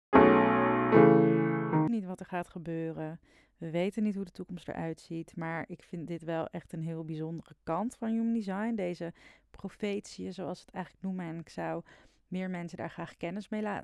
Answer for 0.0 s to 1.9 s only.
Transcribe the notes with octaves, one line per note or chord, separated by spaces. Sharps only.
B1 B2 A3 C#4 G#4
C#3 E3 A3
D#3